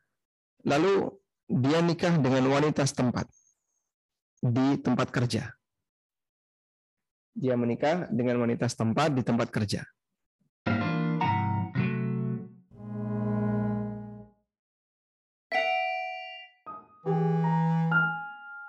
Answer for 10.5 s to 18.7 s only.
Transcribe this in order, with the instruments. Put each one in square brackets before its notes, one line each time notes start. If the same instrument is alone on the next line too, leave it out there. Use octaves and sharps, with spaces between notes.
[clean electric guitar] G#2 G3 A#3 E4 C5 F5
E3 A#3 D4 F4
G#2 C3 F3 E4 F#5 A#5
C3 F#3 A3
[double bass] A#1 G#3
[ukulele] E5 F#5 [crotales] B6 D7 F7
[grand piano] D#6
[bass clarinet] E3 [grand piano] G4 G#4
[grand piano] A#5
G#5 F6